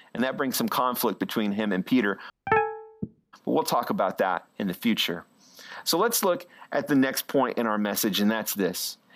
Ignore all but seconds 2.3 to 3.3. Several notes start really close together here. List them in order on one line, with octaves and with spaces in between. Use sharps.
G5 A4 G#5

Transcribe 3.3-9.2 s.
But we'll talk about that in the future. So let's look at the next point in our message, and that's this